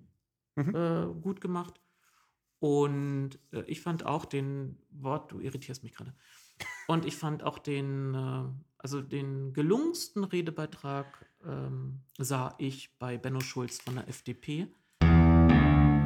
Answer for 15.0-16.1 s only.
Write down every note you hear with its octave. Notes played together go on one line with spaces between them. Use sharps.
E2
D2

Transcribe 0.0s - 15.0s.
Mhm. äh, gut gemacht. Und äh, ich fand auch den Wort, du irritierst mich gerade. Und ich fand auch den, äh, also den gelungensten Redebeitrag ähm, sah ich bei Benno Schulz von der FDP.